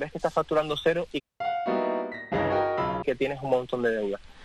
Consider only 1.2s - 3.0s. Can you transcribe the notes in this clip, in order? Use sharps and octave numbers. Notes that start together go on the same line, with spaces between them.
F5 F#5
G3 A#3 B3 D#4 E4 F#4
A#6 B6
G1 G2 C#3 E3 D#4 A#6
F#4 A#4 D#5 G5
B1 C#3 F4 B5 E6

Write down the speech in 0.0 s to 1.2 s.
ves que estás facturando cero y